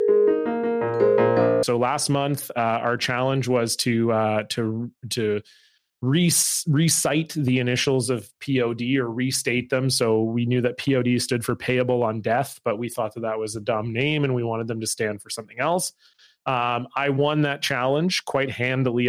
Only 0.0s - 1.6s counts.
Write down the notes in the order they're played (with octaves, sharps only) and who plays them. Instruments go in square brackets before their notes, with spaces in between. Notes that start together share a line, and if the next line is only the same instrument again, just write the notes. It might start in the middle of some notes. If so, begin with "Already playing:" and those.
Already playing: [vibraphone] G#4 A#4
[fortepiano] G#3
D#4
A#3
A#3
A#2
[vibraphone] A#4
[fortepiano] G#3 [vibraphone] C5
[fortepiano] A#2
[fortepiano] A#1 [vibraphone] C5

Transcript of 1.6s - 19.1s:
So last month, uh, our challenge was to uh, to to re- recite the initials of POD or restate them. So we knew that POD stood for payable on death, but we thought that that was a dumb name, and we wanted them to stand for something else. Um, I won that challenge quite handily,